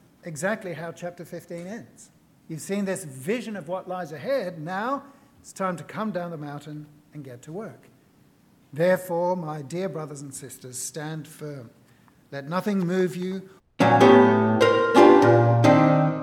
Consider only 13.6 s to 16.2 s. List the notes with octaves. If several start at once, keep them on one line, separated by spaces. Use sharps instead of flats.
A#2 F#3 C#4
A2 B3 G4 C#5
A#4 C5
B3 C#4 D4 F4 G4 B4
A#2
D#3 C4 D4 D#4